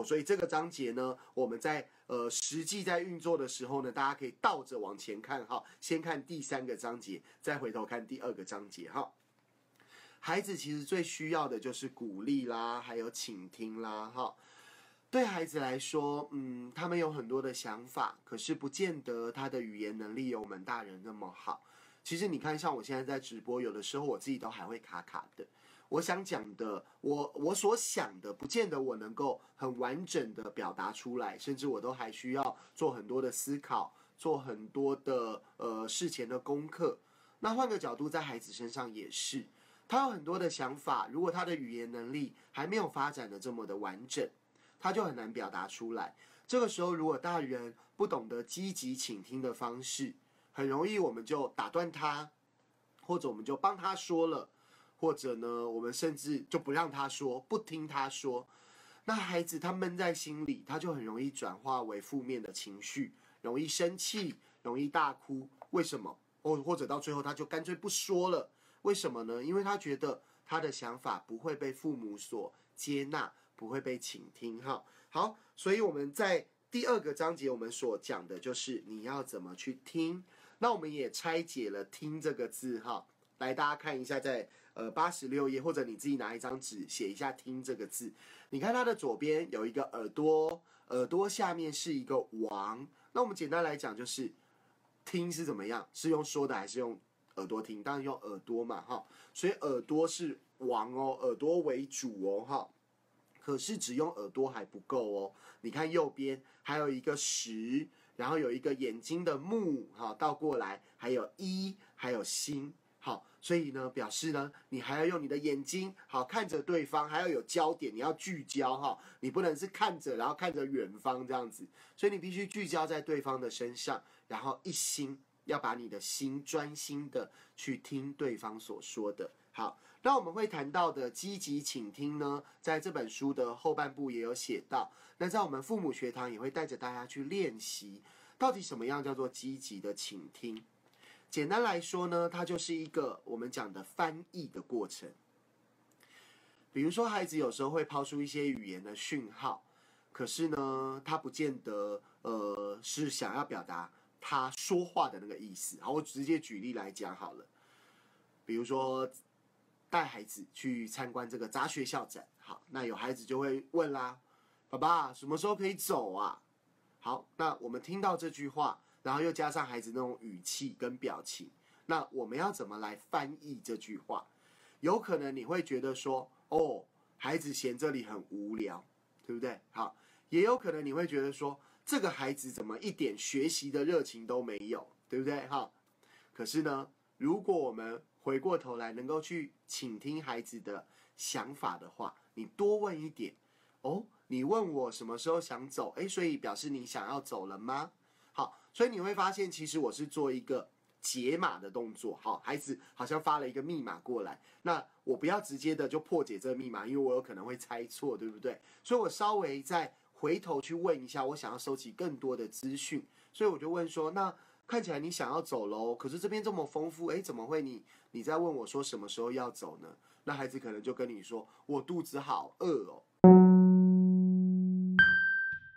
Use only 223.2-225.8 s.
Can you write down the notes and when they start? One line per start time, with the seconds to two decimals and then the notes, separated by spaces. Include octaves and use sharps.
223.24 F#3
224.99 G6